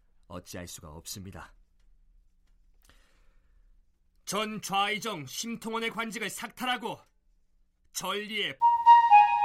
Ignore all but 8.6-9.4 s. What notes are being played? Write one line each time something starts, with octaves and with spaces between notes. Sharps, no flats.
A#5
A#5
G#5